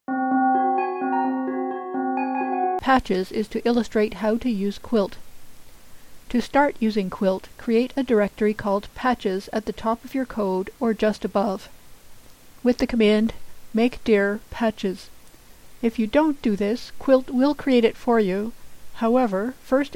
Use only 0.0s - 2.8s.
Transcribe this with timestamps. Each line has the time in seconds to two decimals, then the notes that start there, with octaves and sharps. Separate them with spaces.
0.08 C4
0.31 C4
0.55 F#4
0.78 F#4 G#5
1.01 C4
1.13 A#5
1.25 C4
1.47 F#4
1.71 F#4
1.94 C4
2.17 C4 G#5
2.35 G#5
2.41 F#4
2.52 F#5
2.64 F#4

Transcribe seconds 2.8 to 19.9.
patches is to illustrate how to use Quilt. To start using Quilt, create a directory called patches at the top of your code or just above. With the command make dir patches. If you don't do this, Quilt will create it for you. However, first